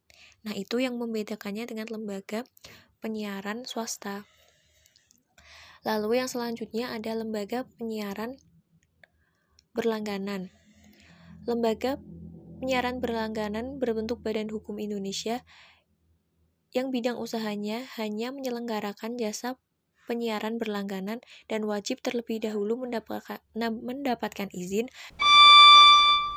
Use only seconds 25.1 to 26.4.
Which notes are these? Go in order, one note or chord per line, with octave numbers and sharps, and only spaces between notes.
D6